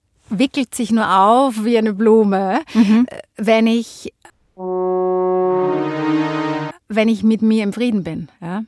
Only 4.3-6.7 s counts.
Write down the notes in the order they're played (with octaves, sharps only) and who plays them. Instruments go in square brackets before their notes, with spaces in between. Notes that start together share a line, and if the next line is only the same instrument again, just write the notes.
[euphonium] F#3
[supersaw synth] D3 D#3 D#4